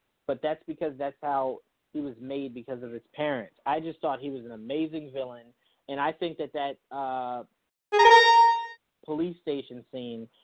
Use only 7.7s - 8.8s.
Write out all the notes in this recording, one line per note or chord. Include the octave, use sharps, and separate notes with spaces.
G#4
A#5
A#4
A#5